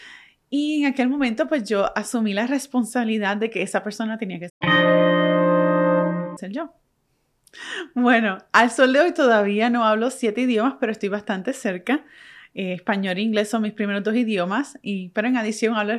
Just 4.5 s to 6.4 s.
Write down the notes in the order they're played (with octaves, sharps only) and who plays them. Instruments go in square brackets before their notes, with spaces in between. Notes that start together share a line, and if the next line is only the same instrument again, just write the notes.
[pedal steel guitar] F3 D#5 [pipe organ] D4 D#4 C5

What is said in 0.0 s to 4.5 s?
Y en aquel momento, pues yo asumí la responsabilidad de que esa persona tenía que